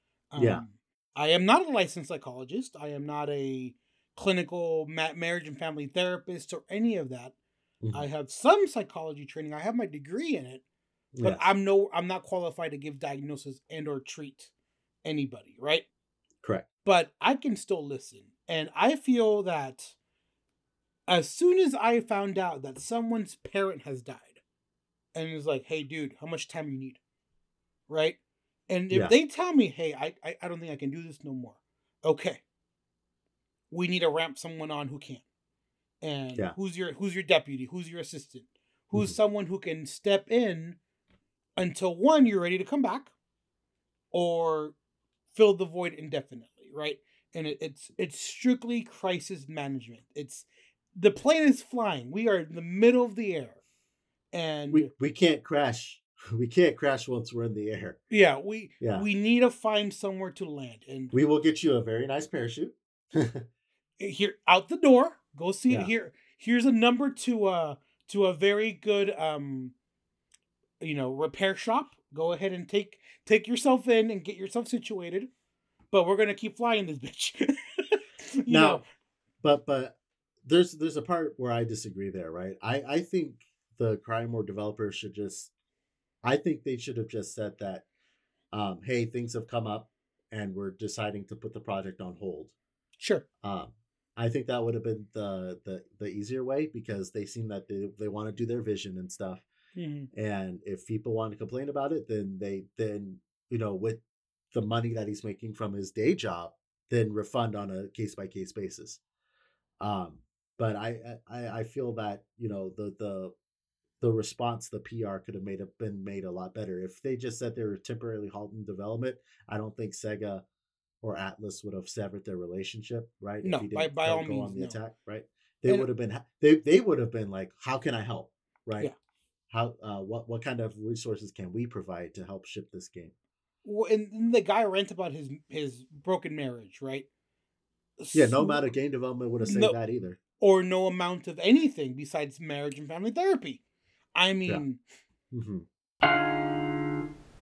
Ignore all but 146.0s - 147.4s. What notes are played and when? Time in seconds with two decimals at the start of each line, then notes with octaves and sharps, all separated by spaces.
146.03 D3 D#4 F4 G#4 F5 F#5